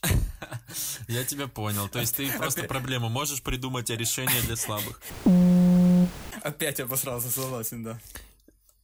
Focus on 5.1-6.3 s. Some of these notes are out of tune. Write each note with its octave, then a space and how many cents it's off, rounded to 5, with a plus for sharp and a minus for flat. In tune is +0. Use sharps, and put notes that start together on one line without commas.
F3 +40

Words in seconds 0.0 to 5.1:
Я тебя понял. То есть ты просто Опять- проблему можешь придумать, а решение для слабых.